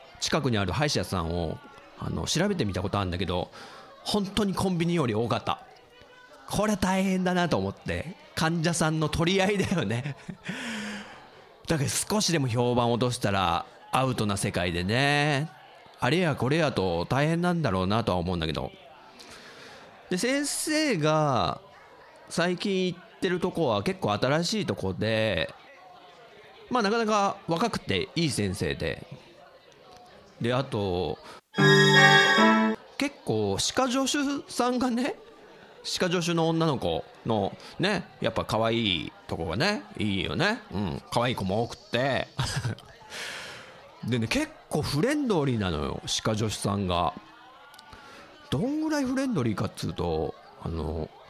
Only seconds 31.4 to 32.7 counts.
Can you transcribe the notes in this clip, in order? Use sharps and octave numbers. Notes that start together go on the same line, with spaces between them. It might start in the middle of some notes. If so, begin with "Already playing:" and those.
D3 G3 A4 G#6 A#6
G4 C#5
A3 E4 A4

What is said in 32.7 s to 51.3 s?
結構歯科助手さんがね、歯科助手の女の子のね、やっぱ可愛いとこがね、いいよね。うん、可愛い子も多くて。でね、結構フレンドリーなのよ、歯科助手さんが。どんぐらいフレンドリーかっつうと、あの、